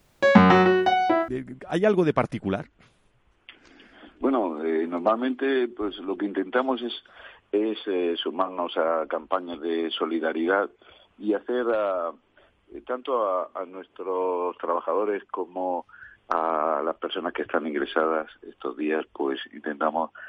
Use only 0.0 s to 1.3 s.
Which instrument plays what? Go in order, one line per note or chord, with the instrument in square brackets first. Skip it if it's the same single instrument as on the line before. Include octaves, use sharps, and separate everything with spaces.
[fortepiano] C#5
F#2
F#3
F#4
F#5
E4